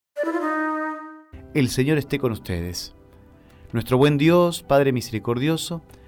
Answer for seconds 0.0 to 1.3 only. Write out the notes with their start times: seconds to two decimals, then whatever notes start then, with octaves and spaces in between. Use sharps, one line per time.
0.17 D5
0.25 E4
0.33 F4
0.41 D#4